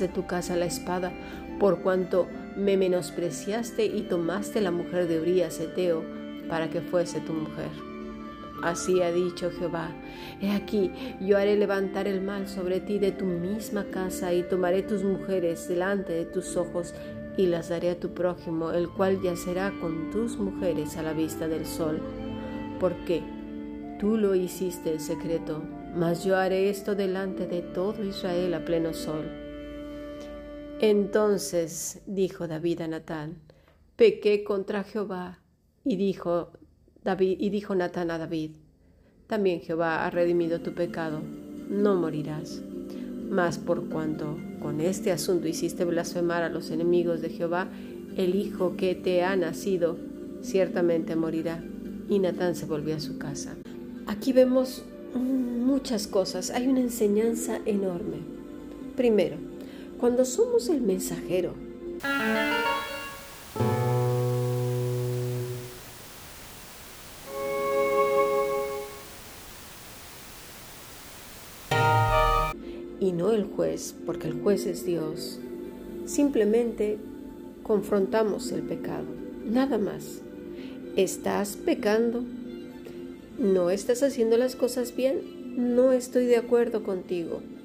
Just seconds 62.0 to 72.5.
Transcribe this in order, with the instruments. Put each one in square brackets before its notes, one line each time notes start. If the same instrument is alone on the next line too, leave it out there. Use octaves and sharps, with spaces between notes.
[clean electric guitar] C#4
A3
D4
A#4
C#5
[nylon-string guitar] B2 A4
[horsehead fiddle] G#4 C#5
[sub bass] A2 [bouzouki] D#3 A#4
[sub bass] D#1 [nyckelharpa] D5 D#5